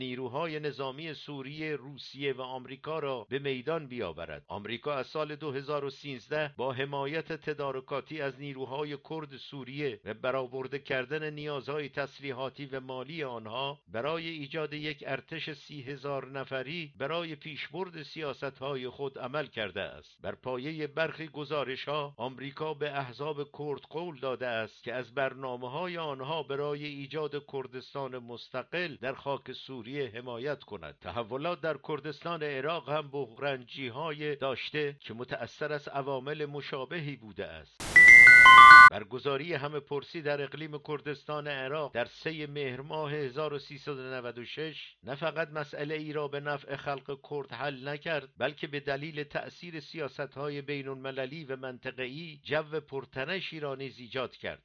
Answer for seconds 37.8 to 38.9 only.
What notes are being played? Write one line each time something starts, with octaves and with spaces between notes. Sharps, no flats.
B6
C7
F#6
C6
D6
F#6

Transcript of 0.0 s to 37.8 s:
نیروهای نظامی سوریه روسیه و آمریکا را به میدان بیاورد. آمریکا از سال 2013 با حمایت تدارکاتی از نیروهای کرد سوریه و برآورده کردن نیازهای تسلیحاتی و مالی آنها برای ایجاد یک ارتش سی هزار نفری برای پیشبرد سیاست های خود عمل کرده است. بر پایه برخی گزارش ها آمریکا به احزاب کرد قول داده است که از برنامه های آنها برای ایجاد کردستان مستقل در خاک سوریه حمایت کند. تحولات در کردستان عراق هم بغرنجی های داشته که متأثر از عوامل مشابهی بوده است.